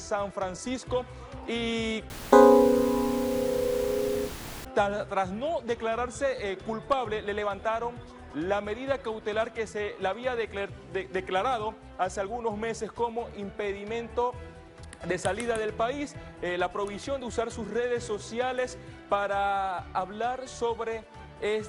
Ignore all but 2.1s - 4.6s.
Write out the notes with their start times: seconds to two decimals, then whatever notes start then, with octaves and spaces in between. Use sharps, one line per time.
2.32 B3 C#4 G#4 B4 C5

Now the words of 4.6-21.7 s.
tras no declararse eh, culpable le levantaron la medida cautelar que se le había declar- de- declarado hace algunos meses como impedimento de salida del país, eh, la provisión de usar sus redes sociales para hablar sobre eh,